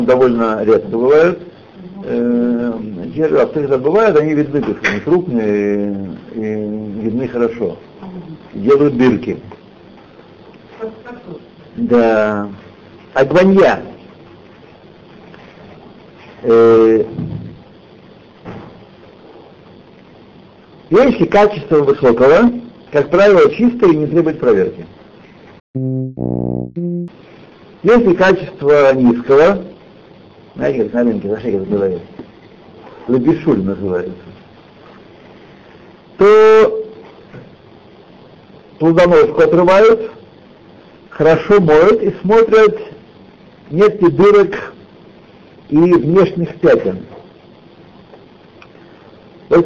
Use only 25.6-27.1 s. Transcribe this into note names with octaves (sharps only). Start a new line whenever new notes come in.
C3
B1
F3